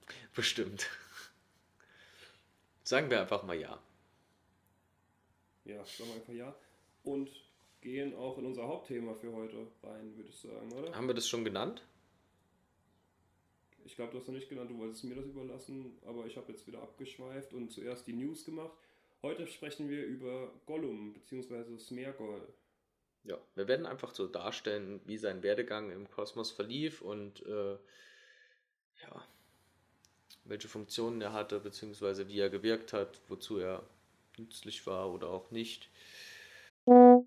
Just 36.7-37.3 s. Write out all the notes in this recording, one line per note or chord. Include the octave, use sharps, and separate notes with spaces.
B3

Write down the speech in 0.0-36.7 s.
bestimmt. Sagen wir einfach mal ja. Ja, sagen wir einfach ja. Und gehen auch in unser Hauptthema für heute rein, würde ich sagen, oder? Haben wir das schon genannt? Ich glaube, du hast noch nicht genannt, du wolltest mir das überlassen, aber ich habe jetzt wieder abgeschweift und zuerst die News gemacht. Heute sprechen wir über Gollum bzw. Smergol. Ja, wir werden einfach so darstellen, wie sein Werdegang im Kosmos verlief und äh, ja, welche Funktionen er hatte, beziehungsweise wie er gewirkt hat, wozu er nützlich war oder auch nicht.